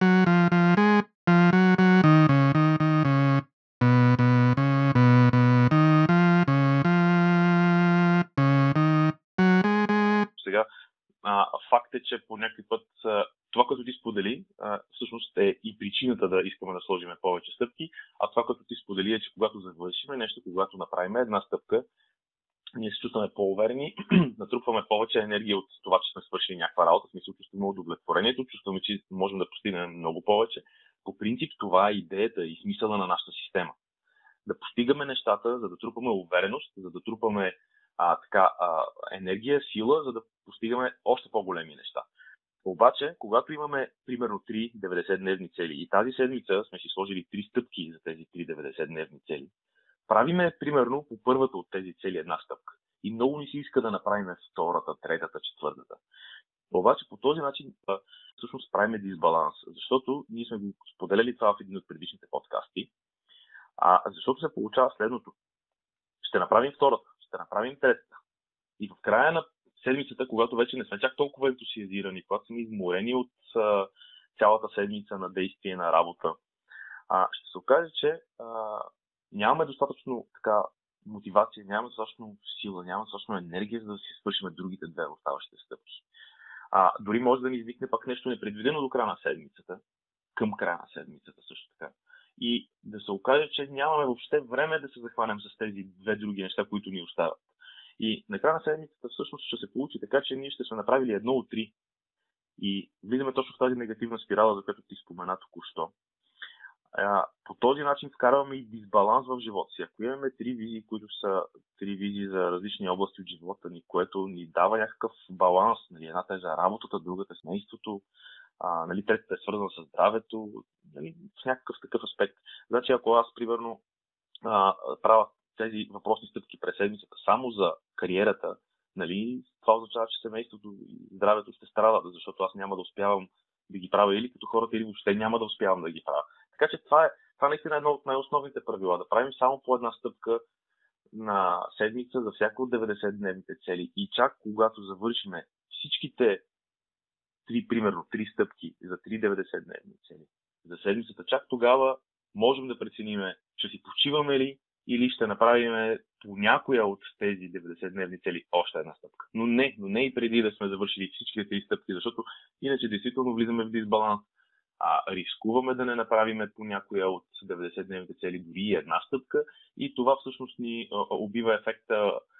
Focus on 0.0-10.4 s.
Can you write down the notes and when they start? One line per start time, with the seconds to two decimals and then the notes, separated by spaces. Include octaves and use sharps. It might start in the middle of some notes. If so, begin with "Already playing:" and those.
0.01 F#3
0.26 F3
0.52 F3
0.77 G#3
1.27 F3
1.53 F#3
1.78 F#3
2.04 D#3
2.29 C#3
2.55 D#3
2.80 D#3
3.05 C#3
3.81 B2
4.19 B2
4.57 C#3
4.95 B2
5.33 B2
5.71 D#3
6.09 F3
6.48 C#3
6.85 F3
8.38 C#3
8.76 D#3
9.38 F#3
9.64 G#3
9.89 G#3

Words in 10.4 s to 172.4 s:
Сега, а, факт е, че по някакъв път това, което ти сподели, всъщност е и причината да искаме да сложим повече стъпки, а това, което ти сподели е, че когато завършим нещо, когато направим една стъпка, ние се чувстваме по-уверени, натрупваме повече енергия от това, че сме свършили някаква работа, в смисъл чувстваме удовлетворението, чувстваме, че можем да постигнем много повече. По принцип това е идеята и смисъла на нашата система. Да постигаме нещата, за да трупаме увереност, за да трупаме а, така, а, енергия, сила, за да постигаме още по-големи неща. Обаче, когато имаме примерно 3 90-дневни цели и тази седмица сме си сложили 3 стъпки за тези 3 90-дневни цели, правиме примерно по първата от тези цели една стъпка. И много ни се иска да направим втората, третата, четвъртата. Обаче по този начин всъщност правим дисбаланс, защото ние сме го споделяли това в един от предишните подкасти, а, защото се получава следното. Ще направим втората, ще направим третата. И в края на седмицата, когато вече не сме чак толкова ентусиазирани, когато сме изморени от а, цялата седмица на действие на работа, а, ще се окаже, че а, нямаме достатъчно така мотивация, нямаме достатъчно сила, нямаме достатъчно енергия, за да си свършим другите две оставащите стъпки. А, дори може да ни изникне пак нещо непредвидено до края на седмицата, към края на седмицата също така. И да се окаже, че нямаме въобще време да се захванем с тези две други неща, които ни остават. И на края на седмицата всъщност ще се получи така, че ние ще сме направили едно от три. И влизаме точно в тази негативна спирала, за която ти спомена току-що по този начин вкарваме и дисбаланс в живота си. Ако имаме три визии, които са три визии за различни области от живота ни, което ни дава някакъв баланс, нали, едната е за работата, другата е семейството, а, нали, третата е свързана с здравето, нали, в някакъв такъв аспект. Значи, ако аз, примерно, а, правя тези въпросни стъпки през седмицата само за кариерата, нали, това означава, че семейството и здравето ще страдат, защото аз няма да успявам да ги правя или като хората, или въобще няма да успявам да ги правя. Така че това е, това наистина е едно от най-основните правила. Да правим само по една стъпка на седмица за всяко от 90-дневните цели. И чак когато завършиме всичките три, примерно, три стъпки за 3 90-дневни цели за седмицата, чак тогава можем да прецениме, ще си почиваме ли или ще направим по някоя от тези 90-дневни цели още една стъпка. Но не, но не и преди да сме завършили всичките три стъпки, защото иначе действително влизаме в дисбаланс а, рискуваме да не направиме по някоя от 90-дневните цели дори една стъпка и това всъщност ни убива ефекта